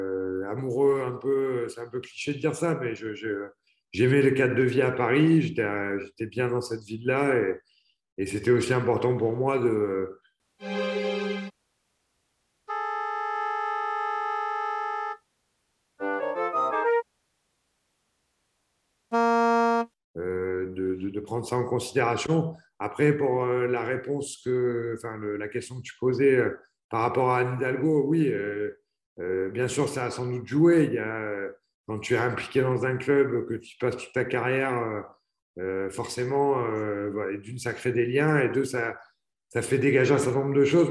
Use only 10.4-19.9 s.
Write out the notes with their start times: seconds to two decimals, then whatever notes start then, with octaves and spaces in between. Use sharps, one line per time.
10.57 G3 G#4 C5 G5
12.69 G#4 A4
16.00 G2 D4
16.20 D#3 D4 C5 C#5
16.35 F3 A4
16.52 D#2 C3 E4 E5 D#6
16.71 D#4 G#4 A4 C5 G#5 D6
16.84 A#4
19.13 A#3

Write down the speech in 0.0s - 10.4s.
amoureux un peu, c'est un peu cliché de dire ça, mais je, j'aimais le cadre de vie à Paris. J'étais, bien dans cette ville-là et, c'était aussi important pour moi de,